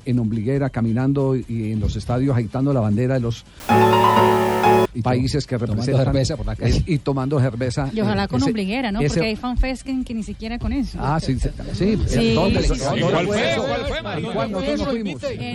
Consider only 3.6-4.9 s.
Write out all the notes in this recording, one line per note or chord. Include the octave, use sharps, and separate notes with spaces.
A1 A2 F#3 G#5
A5
A#5
B5
A1 A2 F#3 A#5
A2 F#3 G#5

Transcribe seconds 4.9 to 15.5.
países que tomando representan cerveza por la calle. eh, y tomando cerveza. Y ojalá con Ese- ombliguera, ¿no? ese- Porque hay fanfest que, que ni siquiera con eso. Ah, sí, sí, sí. Sí. ¿Dónde? Sí, sí, sí. ¿Dónde ¿Cuál fue? ¿Cuál fue.